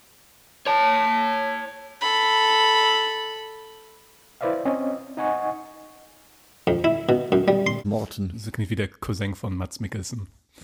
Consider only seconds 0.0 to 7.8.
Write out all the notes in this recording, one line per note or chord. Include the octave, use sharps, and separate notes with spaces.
C#5 A5
A4 B5
E4 B4 C5 D5 E5 F5
C4 C#4 D#5
D#4 D#5 F#5 G#5 C#6
F2
E4
B2
F#2
G3
C6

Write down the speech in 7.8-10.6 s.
Morten. So klingt wie der Cousin von Mats Mikkelsen.